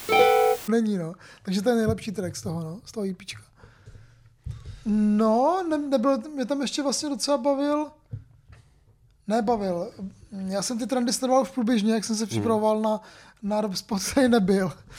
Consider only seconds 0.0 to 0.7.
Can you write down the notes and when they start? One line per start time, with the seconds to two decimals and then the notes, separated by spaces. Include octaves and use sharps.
0.09 A4
0.12 G5
0.16 F#5
0.19 B4